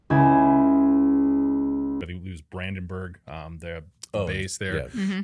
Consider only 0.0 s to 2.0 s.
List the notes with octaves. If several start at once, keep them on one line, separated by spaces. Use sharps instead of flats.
C#2 C#3 E4 G#6